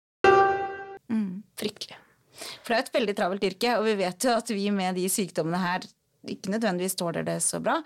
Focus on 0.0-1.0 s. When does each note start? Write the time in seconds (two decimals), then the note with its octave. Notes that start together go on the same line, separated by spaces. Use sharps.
0.24 G4